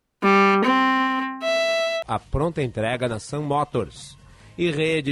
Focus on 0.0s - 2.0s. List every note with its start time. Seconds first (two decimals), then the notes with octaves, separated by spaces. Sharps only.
0.23 G3
0.65 C4
1.43 E5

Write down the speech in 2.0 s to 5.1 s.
à pronta entrega na Sun Motors. E rede